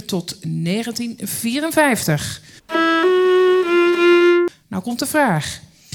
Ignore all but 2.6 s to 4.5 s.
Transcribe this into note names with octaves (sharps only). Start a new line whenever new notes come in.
E4
F#4
F4
F4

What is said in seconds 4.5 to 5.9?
Nou komt de vraag.